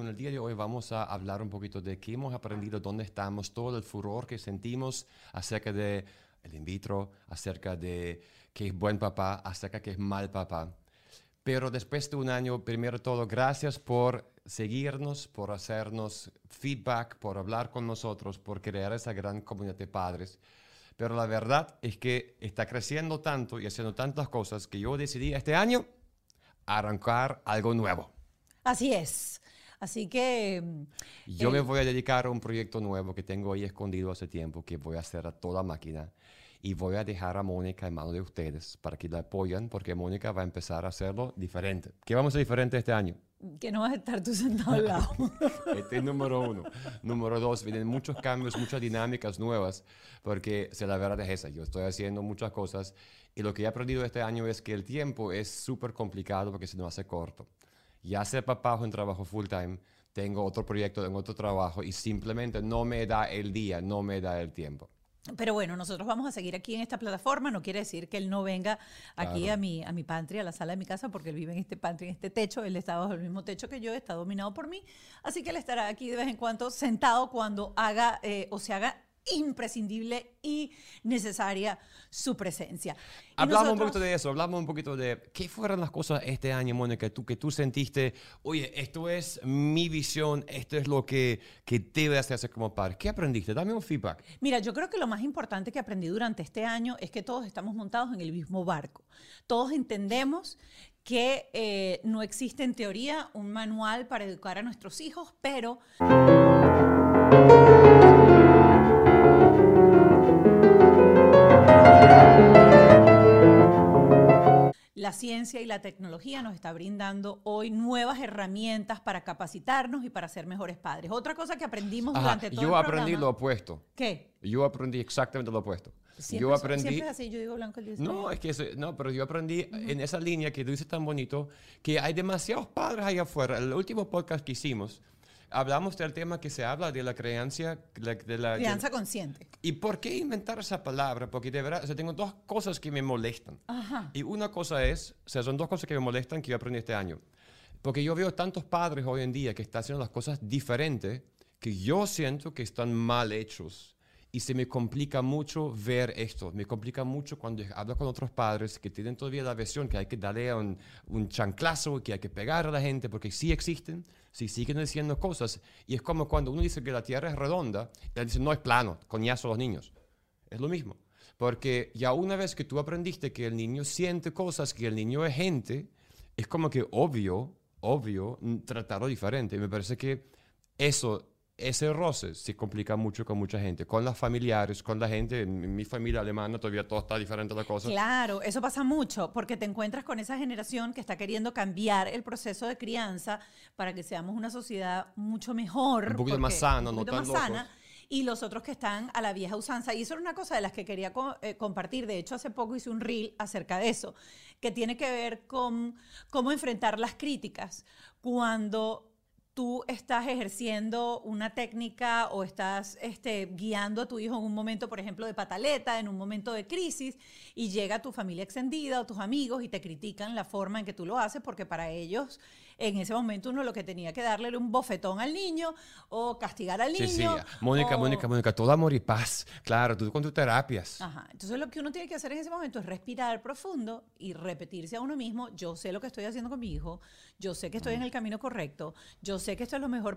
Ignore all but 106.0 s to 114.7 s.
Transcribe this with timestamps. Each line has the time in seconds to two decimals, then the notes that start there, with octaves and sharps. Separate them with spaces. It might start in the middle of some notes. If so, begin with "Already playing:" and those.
Already playing: F2
106.09 C3 C5
106.27 E3 C#5
106.45 F2
106.63 F1
106.79 F1
106.98 F1
107.14 F1
107.32 C#3 C5
107.49 F1 A#4
107.66 F1 A4
107.84 C#3 G#4
108.02 F2 F#4
108.18 A3
108.28 F4
108.36 A3 E4
108.54 A3
108.71 D2
108.89 A3
109.06 D2 F4
109.23 C#3 F4
109.40 G#2 F#4
109.58 F#3 G4
109.76 F#3 F#4
109.93 D#3 F4
110.11 F2 F#4
110.28 E3
110.45 G#3
110.63 G#3 G4
110.80 F2 F#4
110.98 F#3 B4
111.15 F2 C5
111.33 C3 C#5
111.50 G1 C5
111.68 F2 D#5
111.85 G1 F5
112.02 C#3 F5
112.10 F#5
112.18 D2 F5
112.38 G#3
112.54 F3 E5
112.72 F3 D5
112.90 A2 D#5
113.07 A2 E5
113.25 A3
113.42 E3
113.59 F3
113.77 F2
113.94 C#3
114.11 C#3 D#5
114.28 F3 E5
114.46 C#3 F#5